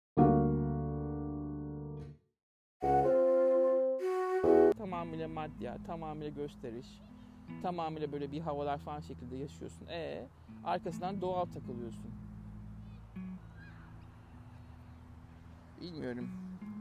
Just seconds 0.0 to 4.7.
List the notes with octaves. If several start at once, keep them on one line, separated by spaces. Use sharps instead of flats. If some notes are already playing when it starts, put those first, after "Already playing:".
D2 G3 A#3 F#4 F5
C#2 F#5
C4 F4
F#4
E2 F#4